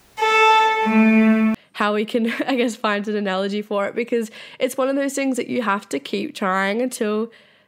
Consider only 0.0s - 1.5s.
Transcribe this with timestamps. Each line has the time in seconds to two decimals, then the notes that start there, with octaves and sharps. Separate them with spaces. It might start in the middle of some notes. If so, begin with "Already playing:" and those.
0.18 A4
0.83 A3